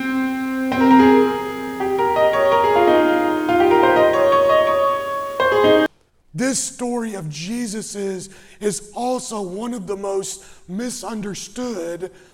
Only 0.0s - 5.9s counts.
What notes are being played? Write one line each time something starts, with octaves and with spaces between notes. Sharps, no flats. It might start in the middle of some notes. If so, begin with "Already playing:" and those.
Already playing: C4
C4
A#4
A#4
G#4
G4
A#4
D#5
C#5
A#4
G#4
F4
D#4
F4
G4
A#4
C5
D#5
C#5
C#5
D#5
C#5
C5
G#4
D#4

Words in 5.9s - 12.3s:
this story of Jesus's is also one of the most misunderstood